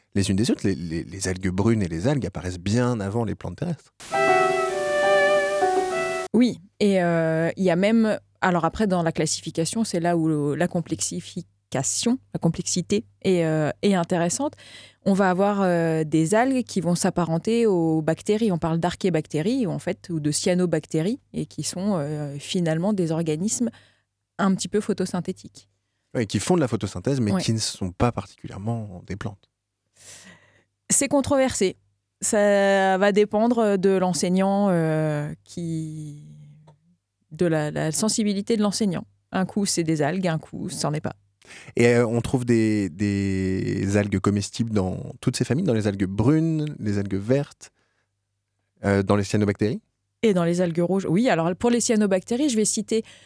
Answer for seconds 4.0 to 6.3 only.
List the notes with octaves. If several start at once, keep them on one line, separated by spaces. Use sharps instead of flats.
G4 E5 G5
F#4 F#5
D5
G4 G5
F#4 F#5
F#4 F#5
E5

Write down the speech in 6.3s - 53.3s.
Oui, et euh, il y a même... Alors après, dans la classification, c'est là où la complexification, la complexité est, euh, intéressante. On va avoir euh, des algues qui vont s'apparenter aux bactéries. On parle d'archébactéries, en fait, ou de cyanobactéries, et qui sont finalement des organismes un petit peu photosynthétiques. Oui, qui font de la photosynthèse, mais qui ne sont pas particulièrement des plantes. C'est controversé. Ça va dépendre de l'enseignant euh, qui. de la, la sensibilité de l'enseignant. Un coup, c'est des algues, un coup, c'en est pas. Et euh, on trouve des, des algues comestibles dans toutes ces familles, dans les algues brunes, les algues vertes, euh, dans les cyanobactéries? Et dans les algues rouges, oui. Alors pour les cyanobactéries, je vais citer